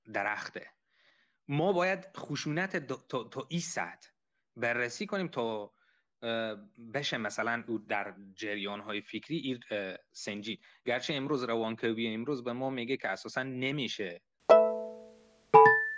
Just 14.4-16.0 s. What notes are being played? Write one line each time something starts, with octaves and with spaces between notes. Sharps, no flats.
A3 B4 E5
A4 G#5 B5
A6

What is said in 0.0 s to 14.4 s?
درخته. ما باید خشونت تا, تا ای سطح بررسی کنیم تا بشه مثلا در جریان های فکری سنجید. گرچه امروز روانکاوی امروز به ما میگه که اساسا نمیشه